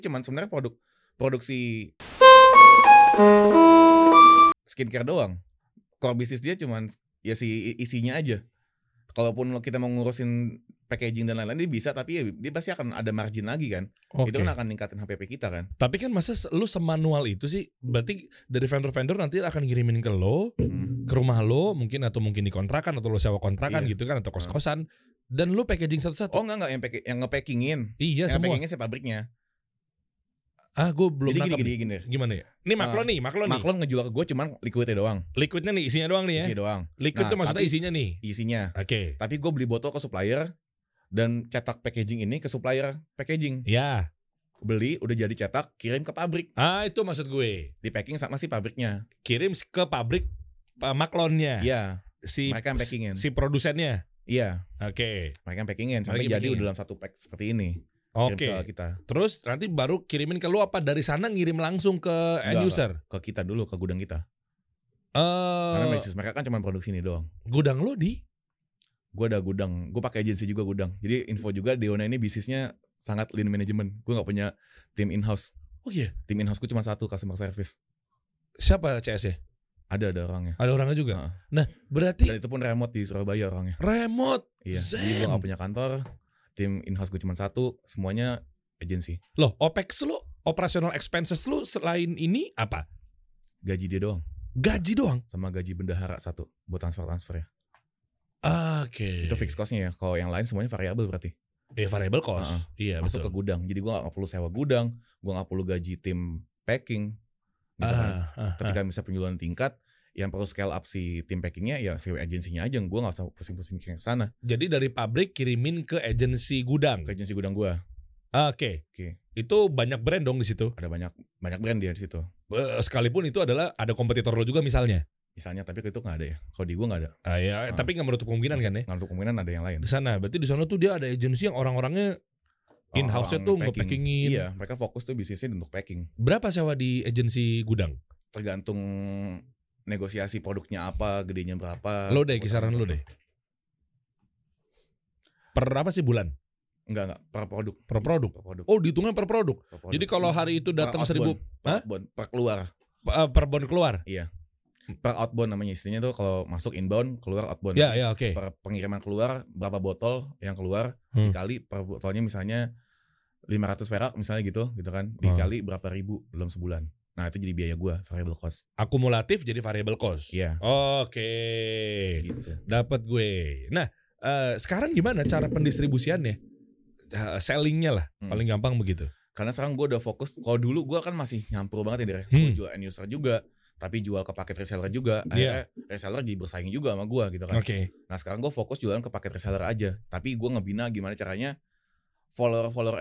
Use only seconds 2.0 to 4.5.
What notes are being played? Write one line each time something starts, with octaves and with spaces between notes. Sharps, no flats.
C5
C#6
G#5
G#3
E4
D6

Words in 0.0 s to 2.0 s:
cuman sebenarnya produk produksi